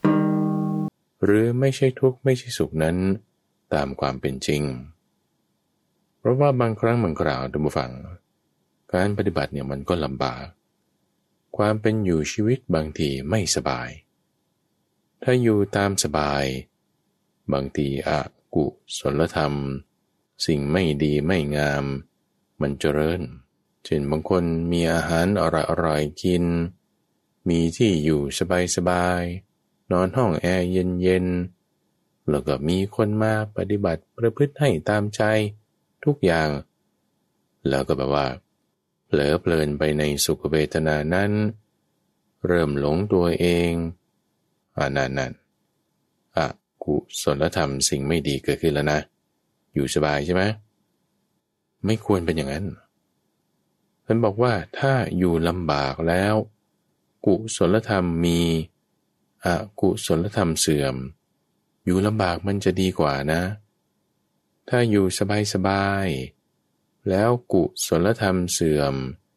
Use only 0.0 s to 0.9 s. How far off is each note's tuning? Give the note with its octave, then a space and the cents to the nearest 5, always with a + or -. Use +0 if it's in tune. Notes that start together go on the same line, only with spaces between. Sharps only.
D#3 +0 G3 +30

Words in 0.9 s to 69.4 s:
หรือไม่ใช่ทุกข์ไม่ใช่สุขนั้นตามความเป็นจริงเพราะว่าบางครั้งบางคราวท่านผู้ฟังการปฏิบัติเนี่ยมันก็ลำบากความเป็นอยู่ชีวิตบางทีไม่สบายถ้าอยู่ตามสบายบางทีอะกุศลธรรมสิ่งไม่ดีไม่งามมันเจริญเช่นบางคนมีอาหารอร่อยอร่อยกินมีที่อยู่สบายสบายนอนห้องแอร์เย็นเย็นแล้วก็มีคนมาปฏิบัติประพฤติให้ตามใจทุกอย่างแล้วก็แบบว่าเผลอเพลินไปในสุขเวทนานั้นเริ่มหลงตัวเองอานันนันอะกุศลธรรมสิ่งไม่ดีเกิดขึ้นแล้วนะอยู่สบายใช่ไหมไม่ควรเป็นอย่างนั้นท่านบอกว่าถ้าอยู่ลำบากแล้วกุศลธรรมมีอะกุศลธรรมเสื่อมอยู่ลำบากมันจะดีกว่านะถ้าอยู่สบายๆแล้วกุศลธรรมเสื่อม